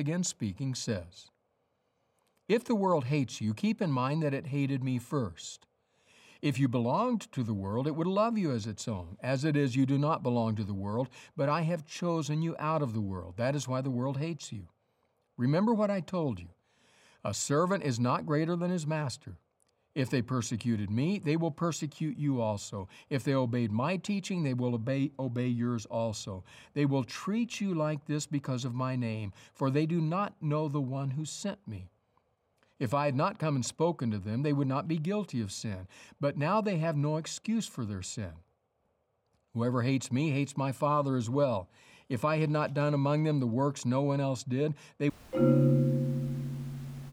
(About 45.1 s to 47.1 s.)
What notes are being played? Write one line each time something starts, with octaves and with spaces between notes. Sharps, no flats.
C#3 A#3 B3 D#4 F4 C5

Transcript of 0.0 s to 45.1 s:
again speaking, says, If the world hates you, keep in mind that it hated me first. If you belonged to the world, it would love you as its own. As it is, you do not belong to the world, but I have chosen you out of the world. That is why the world hates you. Remember what I told you a servant is not greater than his master. If they persecuted me, they will persecute you also. If they obeyed my teaching, they will obey, obey yours also. They will treat you like this because of my name, for they do not know the one who sent me. If I had not come and spoken to them, they would not be guilty of sin. But now they have no excuse for their sin. Whoever hates me hates my Father as well. If I had not done among them the works no one else did, they